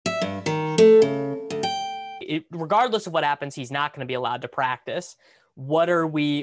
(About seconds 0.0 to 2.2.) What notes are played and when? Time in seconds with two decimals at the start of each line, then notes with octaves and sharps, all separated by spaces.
0.06 E5
0.22 G2
0.46 D#3
0.78 A3
1.02 C#3
1.50 D2
1.63 G5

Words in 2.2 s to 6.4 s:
It, regardless of what happens, he's not going to be allowed to practice. What are we?